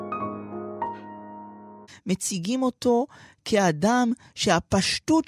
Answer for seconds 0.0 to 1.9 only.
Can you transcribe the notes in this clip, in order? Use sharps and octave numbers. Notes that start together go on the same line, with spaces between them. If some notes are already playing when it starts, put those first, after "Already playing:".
Already playing: G#2 G#3 F4 C#6
D#6
G#2 C#6
G#3 F4
A#5